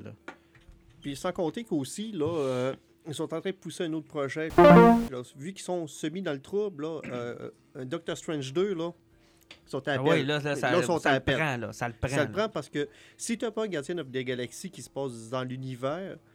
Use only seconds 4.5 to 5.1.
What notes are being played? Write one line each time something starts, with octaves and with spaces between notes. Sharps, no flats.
F3
D4
F3
A#3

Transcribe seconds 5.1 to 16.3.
Là. Vu qu'ils sont semi dans le trouble, là, euh, un Doctor Strange 2, là, sont à Ah ouais, là, là, ça, Là, ils sont ça à le prend, là. Ça le prend. Ça le prend parce que si tu n'as pas un Guardian of the Galaxy qui se passe dans l'univers,